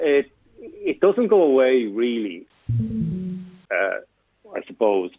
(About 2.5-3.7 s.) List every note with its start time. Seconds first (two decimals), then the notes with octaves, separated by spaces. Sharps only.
2.69 A#2
2.79 A3
2.90 A3
3.01 E3
3.12 F#3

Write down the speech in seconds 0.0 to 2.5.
It, it doesn't go away really.